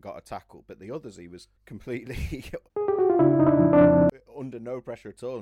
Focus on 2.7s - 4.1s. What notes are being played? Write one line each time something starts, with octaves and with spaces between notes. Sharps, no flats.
G#4
G4
F#4
F4
C#3 D4 E4
F2 D#4
D4 E4
F3
C4 D4
F2